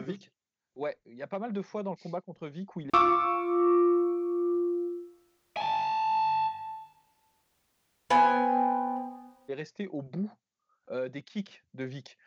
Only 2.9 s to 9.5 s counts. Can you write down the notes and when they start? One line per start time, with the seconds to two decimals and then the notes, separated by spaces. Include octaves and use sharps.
2.93 F4 C#6 D6 E6
5.57 G#5 A5
8.10 B3 C4 G5 G#5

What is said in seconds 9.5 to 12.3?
est resté au bout euh, des kicks de Vic.